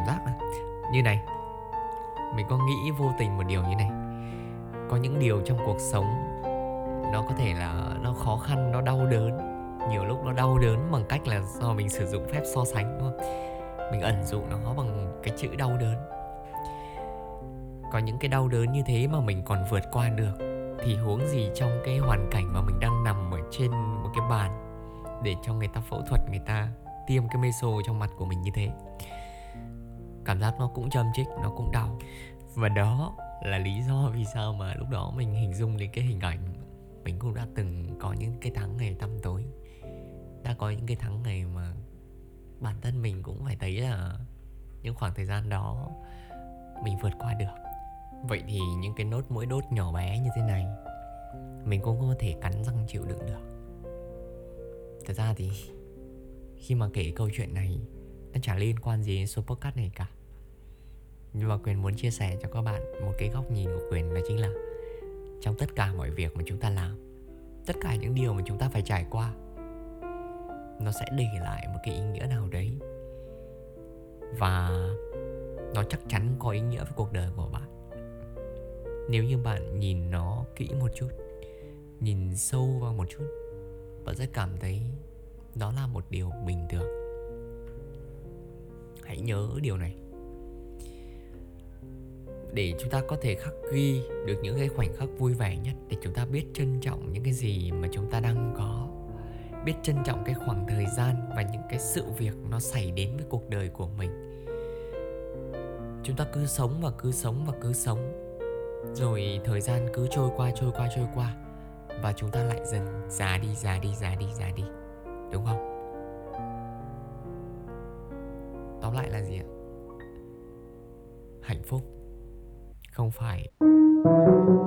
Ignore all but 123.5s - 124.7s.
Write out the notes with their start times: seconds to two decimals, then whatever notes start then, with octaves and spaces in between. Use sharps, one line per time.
123.61 D#4
124.05 E3
124.26 F#3
124.48 F#3